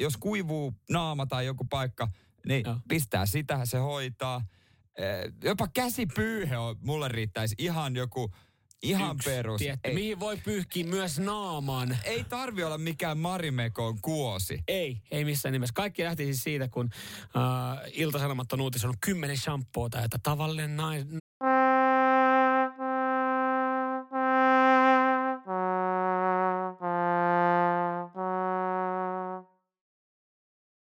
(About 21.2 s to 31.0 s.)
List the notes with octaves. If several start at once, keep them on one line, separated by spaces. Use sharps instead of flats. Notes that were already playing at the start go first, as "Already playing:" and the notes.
C4
C4
C4
F#3
F3
F#3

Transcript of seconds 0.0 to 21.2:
Jos kuivuu naama tai joku paikka, niin Joo. pistää sitä, se hoitaa. Eh, Jopa käsipyyhe on, mulle riittäisi ihan joku, ihan Yksi, perus. Tiedätte, Ei, mihin voi pyyhkiä myös naaman. ei tarvi olla mikään Marimekon kuosi. Ei, ei missään nimessä. Kaikki lähti siis siitä, kun äh, Ilta-Sanomat on uutisoinut kymmenen shampoota, joita tavallinen nais,